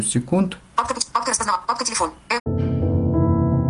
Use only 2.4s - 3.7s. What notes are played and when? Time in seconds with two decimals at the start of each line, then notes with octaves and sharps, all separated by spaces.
2.46 F#1 E2 C3 A4
2.80 F#1 E2 C3
3.14 F#1 E2 C3 E4
3.51 C3